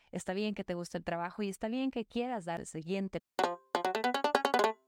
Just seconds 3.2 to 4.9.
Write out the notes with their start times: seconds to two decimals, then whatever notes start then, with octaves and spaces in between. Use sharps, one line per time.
3.39 F#3
3.44 F3
3.75 F3
3.85 F#3
3.95 A3
4.04 B3
4.14 C#4
4.24 D4
4.35 C#4
4.45 C#4
4.54 B3
4.59 G#3
4.64 A3